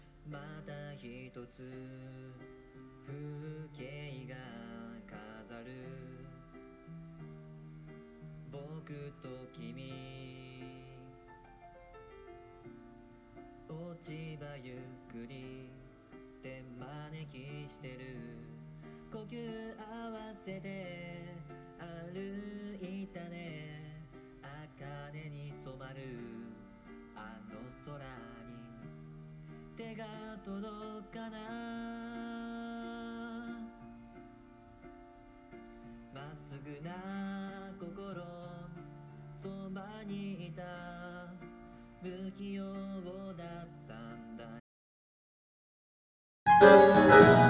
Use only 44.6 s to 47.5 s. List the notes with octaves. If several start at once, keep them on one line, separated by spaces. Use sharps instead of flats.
G#5 C6
G3 C#4 D4 G#4 C5
C#5
D#2 G#5
E2 A#3 D#4 B4 E5 G#5
B2 E3 B3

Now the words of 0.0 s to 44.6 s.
また一つ風景が飾る。僕と君。落ち葉ゆっくり手招きしてる。呼吸合わせて歩いたね。茜に染まるあの空に手が届かな。まっすぐな心そばにいた。不器用だったんだ。